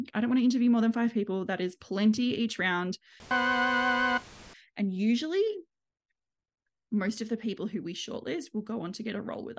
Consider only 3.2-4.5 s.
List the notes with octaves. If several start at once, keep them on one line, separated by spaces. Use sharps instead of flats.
B3 C5 F#5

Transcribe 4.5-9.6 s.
And usually most of the people who we shortlist will go on to get a role with